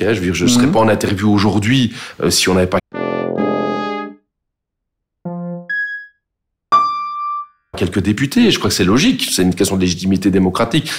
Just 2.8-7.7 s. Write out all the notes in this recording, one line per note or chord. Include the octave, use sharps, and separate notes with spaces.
F1 D4
G#3 D4 G4 G#4
F3
G#6
D6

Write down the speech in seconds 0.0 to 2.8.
Hein. Je veux dire, je ne serais pas en interview aujourd'hui euh, si on n'avait pas